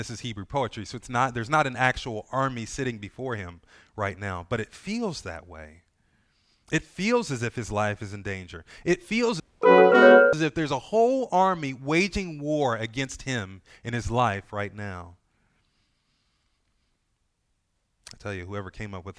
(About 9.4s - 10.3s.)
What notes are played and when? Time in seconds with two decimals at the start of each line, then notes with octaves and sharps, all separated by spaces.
9.63 F#3 C#4 F#4 A4 B4
9.78 A4
9.92 G#3 B3 F#4 B4
10.02 C#5
10.11 B4